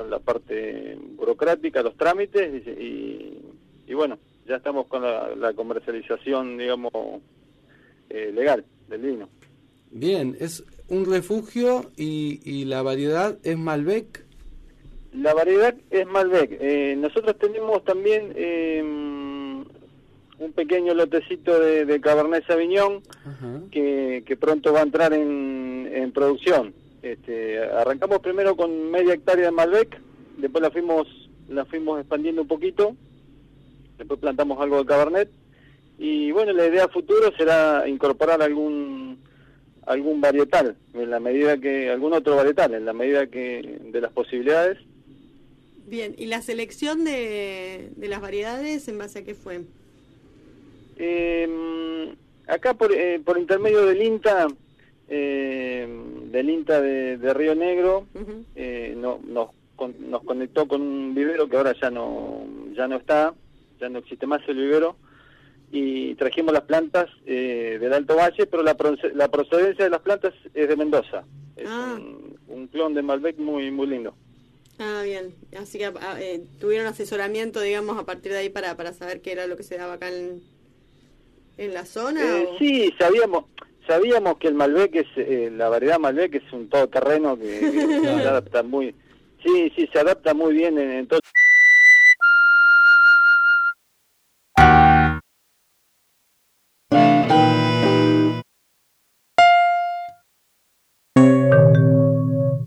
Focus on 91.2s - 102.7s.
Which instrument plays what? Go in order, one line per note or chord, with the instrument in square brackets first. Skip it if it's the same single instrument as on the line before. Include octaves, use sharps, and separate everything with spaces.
[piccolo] B6
F6
[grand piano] D#2 [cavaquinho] F#4 G4 [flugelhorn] G5
[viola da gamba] C3 E3 A3 [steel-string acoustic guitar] D4 F5
[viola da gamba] A#2 E3 B4 [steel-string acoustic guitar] D#3 G5
[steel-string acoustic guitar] D#4 G4
[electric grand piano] F5
[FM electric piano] C3 C#5
[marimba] A#2 D#3
G4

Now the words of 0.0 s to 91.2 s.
la, parte burocrática, los trámites y, y- y bueno, ya estamos con la, la comercialización, digamos, eh, legal del vino. Bien, es un refugio y, y la variedad es Malbec. La variedad es Malbec. Eh, nosotros tenemos también eh, un pequeño lotecito de, de Cabernet Sauvignon que, que pronto va a entrar en, en producción. Este, arrancamos primero con media hectárea de Malbec, después la fuimos la fuimos expandiendo un poquito, después plantamos algo de Cabernet y bueno, la idea futuro será incorporar algún algún varietal en la medida que algún otro varietal en la medida que de las posibilidades Bien, ¿y la selección de, de las variedades en base a qué fue? Eh, acá por, eh, por intermedio del INTA, eh, del INTA de, de Río Negro, eh, no, nos, con- nos conectó con un vivero que ahora ya no, ya no está, ya no existe más el vivero, y trajimos las plantas eh, del Alto Valle, pero la, la procedencia de las plantas es de Mendoza. Es un, un clon de Malbec muy, muy lindo. Ah, bien. Así que ah, eh, tuvieron asesoramiento, digamos, a partir de ahí para, para saber qué era lo que se daba acá en, en la zona. Eh, o- sí, sabíamos sabíamos que el Malbec es eh, la variedad Malbec es un todoterreno que, que se adapta muy sí sí se adapta muy bien en, en todo